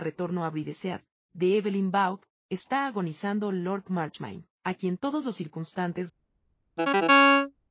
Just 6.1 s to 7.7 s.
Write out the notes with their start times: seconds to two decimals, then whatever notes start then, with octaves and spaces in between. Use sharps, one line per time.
6.79 E3
6.86 C#4
6.94 G3
7.01 E3
7.09 C#4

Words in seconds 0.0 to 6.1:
Retorno a Brideseat, de Evelyn Baugh, está agonizando Lord Marchmain, a quien todos los circunstantes